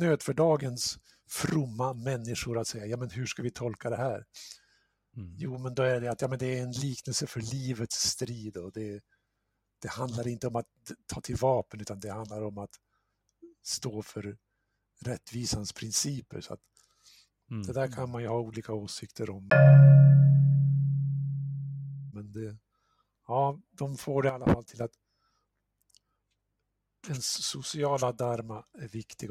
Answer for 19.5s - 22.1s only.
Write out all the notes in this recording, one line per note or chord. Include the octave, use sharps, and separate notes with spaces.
C#3 F3 D#5